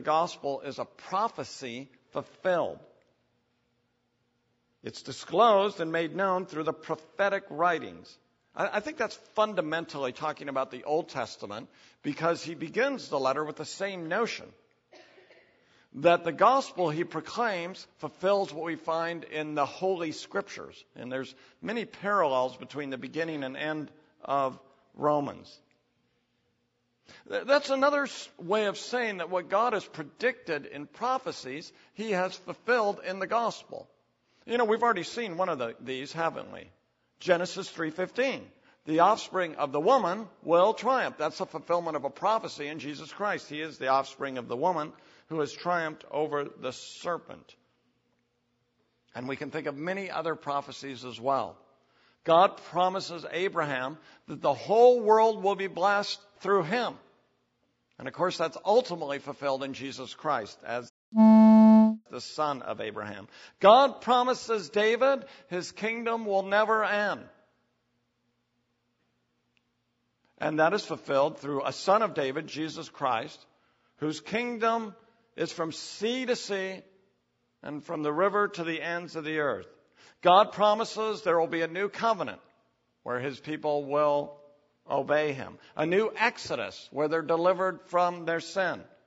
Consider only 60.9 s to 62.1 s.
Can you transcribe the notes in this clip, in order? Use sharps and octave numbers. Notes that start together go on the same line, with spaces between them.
A3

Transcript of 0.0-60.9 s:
gospel is a prophecy fulfilled. It's disclosed and made known through the prophetic writings. I think that's fundamentally talking about the Old Testament because he begins the letter with the same notion that the gospel he proclaims fulfills what we find in the Holy Scriptures. And there's many parallels between the beginning and end of Romans. That's another way of saying that what God has predicted in prophecies, He has fulfilled in the gospel. You know, we've already seen one of the, these, haven't we? Genesis 3:15. The offspring of the woman will triumph. That's a fulfillment of a prophecy in Jesus Christ. He is the offspring of the woman who has triumphed over the serpent. And we can think of many other prophecies as well. God promises Abraham that the whole world will be blessed through him. And of course, that's ultimately fulfilled in Jesus Christ as